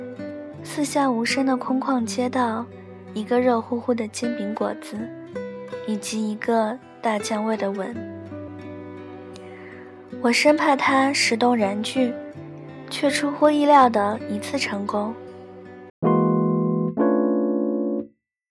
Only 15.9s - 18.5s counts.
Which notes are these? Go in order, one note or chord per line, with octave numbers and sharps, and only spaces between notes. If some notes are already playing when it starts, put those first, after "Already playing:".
E3 G#3 A#3 F#4 B4 C6
A3 C#4 D4 F4 B4 C#5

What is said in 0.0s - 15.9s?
四下无声的空旷街道，一个热乎乎的煎饼果子，以及一个大酱味的吻。我生怕他石动燃具，却出乎意料的一次成功。